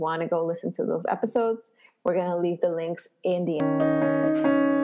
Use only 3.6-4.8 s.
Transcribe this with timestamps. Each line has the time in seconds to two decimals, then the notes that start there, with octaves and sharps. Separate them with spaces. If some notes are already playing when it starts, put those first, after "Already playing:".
Already playing: D#3 C#4
3.80 D#4
4.02 C#4
4.23 D#4
4.44 C#4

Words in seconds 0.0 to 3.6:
want to go listen to those episodes, we're going to leave the links in the